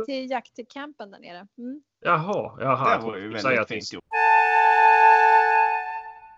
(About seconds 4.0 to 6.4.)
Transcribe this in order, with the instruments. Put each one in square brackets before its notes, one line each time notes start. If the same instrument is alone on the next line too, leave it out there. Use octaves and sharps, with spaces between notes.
[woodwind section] A4 F#5 G#5 A5